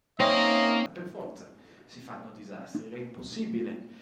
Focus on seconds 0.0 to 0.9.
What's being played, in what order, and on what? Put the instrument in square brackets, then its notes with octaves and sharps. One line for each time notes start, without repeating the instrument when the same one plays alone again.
[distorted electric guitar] A#3 A#5 [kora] C4 C#4 [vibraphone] D#4 C#5 E5 [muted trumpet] D#5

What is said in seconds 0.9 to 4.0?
per forza si fanno disastri. Era impossibile